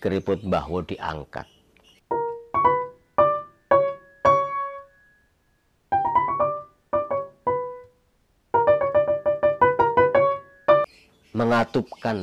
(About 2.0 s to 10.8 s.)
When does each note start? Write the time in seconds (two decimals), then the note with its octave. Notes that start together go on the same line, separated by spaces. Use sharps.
2.11 A#4 A#5
2.54 C#6
2.65 B4 B5
3.18 D5 D6
3.71 C#5 C#6
4.25 C#5 C#6
5.92 G5
6.05 A#5
6.15 B5
6.28 C#6
6.40 D5 D6
6.93 D5 D6
7.11 C#5 C#6
7.47 B4 B5
8.54 A#4 A#5
8.67 D5
8.81 C#5
8.95 D5
9.08 D5
9.26 D5
9.43 D5
9.61 B4 B5
9.79 A#4 A#5
9.97 B4 B5
10.15 C#5 C#6
10.68 D5 D6